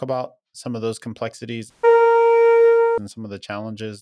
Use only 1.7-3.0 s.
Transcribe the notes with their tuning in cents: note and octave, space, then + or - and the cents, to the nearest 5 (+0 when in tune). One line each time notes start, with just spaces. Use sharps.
A#4 -10